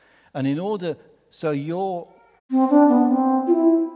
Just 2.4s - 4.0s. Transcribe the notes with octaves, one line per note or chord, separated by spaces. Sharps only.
C4
D4
B3
C4
F4
E4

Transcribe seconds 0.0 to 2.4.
And in order, so your